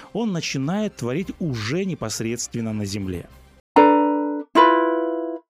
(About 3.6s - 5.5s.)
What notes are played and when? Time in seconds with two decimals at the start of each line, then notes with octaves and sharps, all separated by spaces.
3.76 D4 A4 B4 A#5
4.55 E4 F4 B4